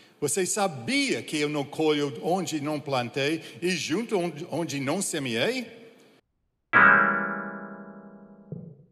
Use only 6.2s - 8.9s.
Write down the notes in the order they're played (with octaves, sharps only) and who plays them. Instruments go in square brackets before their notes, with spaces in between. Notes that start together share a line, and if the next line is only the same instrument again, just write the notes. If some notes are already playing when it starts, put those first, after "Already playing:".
[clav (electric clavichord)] E3 G3 G#3 A#3 C#4 E4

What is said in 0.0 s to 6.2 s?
Você sabia que eu não colho onde não plantei e junto onde, não semeei?